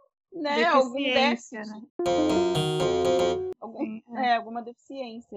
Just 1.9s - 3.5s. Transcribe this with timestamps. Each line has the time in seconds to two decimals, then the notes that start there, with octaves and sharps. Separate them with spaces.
1.99 F4
2.06 F2
2.18 D#4
2.30 F#2
2.36 F4
2.55 D#3 F#4
2.80 F2
3.05 F2
3.19 F2